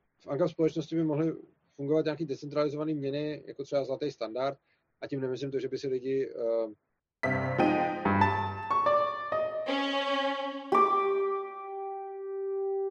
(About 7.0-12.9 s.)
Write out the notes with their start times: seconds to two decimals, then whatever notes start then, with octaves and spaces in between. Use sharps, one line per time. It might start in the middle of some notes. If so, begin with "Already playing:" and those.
7.23 G2 C3 E5 B6
7.58 F3 G#3 D#4 G5 D#7
8.05 G2
8.21 A5
8.71 C#6
8.86 D5
9.32 D#5
9.67 C#4
10.72 G4 D6